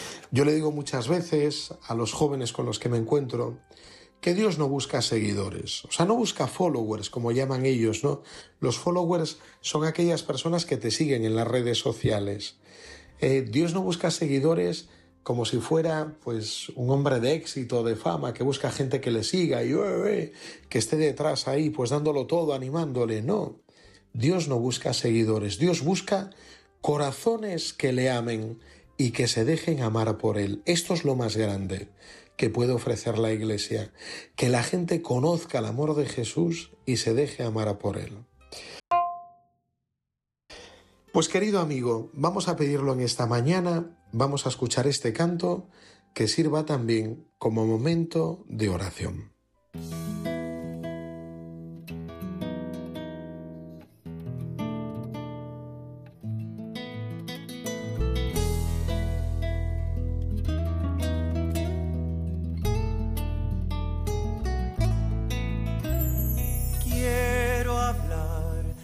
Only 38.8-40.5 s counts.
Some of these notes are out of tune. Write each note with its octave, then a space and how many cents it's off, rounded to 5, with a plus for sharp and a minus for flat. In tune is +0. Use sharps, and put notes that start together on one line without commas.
F5 +0 C6 +0